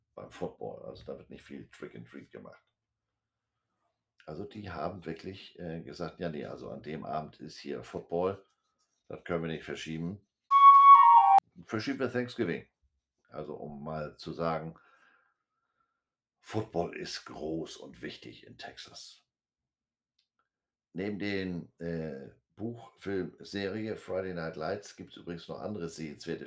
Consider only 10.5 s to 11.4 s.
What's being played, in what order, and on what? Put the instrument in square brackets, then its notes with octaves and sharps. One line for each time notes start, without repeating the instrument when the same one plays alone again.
[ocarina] C#6
C#6
A#5
G5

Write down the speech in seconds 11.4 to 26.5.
Verschieben wir Thanksgiving. Also um mal zu sagen, Football ist groß und wichtig in Texas. Neben den äh, Buch, Film, Serie Friday Night Lights gibt es übrigens noch andere sehenswerte